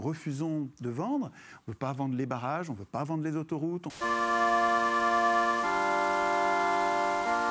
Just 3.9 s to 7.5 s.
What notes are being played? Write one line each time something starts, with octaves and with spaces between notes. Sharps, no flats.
A#3 F4 D5
G3 D4 F4 F5
A#3 D4 F4 A#4